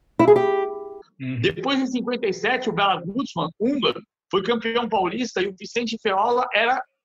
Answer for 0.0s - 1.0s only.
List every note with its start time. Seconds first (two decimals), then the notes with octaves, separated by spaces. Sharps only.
0.19 E4
0.28 G#4
0.36 G4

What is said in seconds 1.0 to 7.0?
Uhum. Depois, em 57, o Bela Gutsman, húngaro, foi campeão paulista e o Vicente Feola era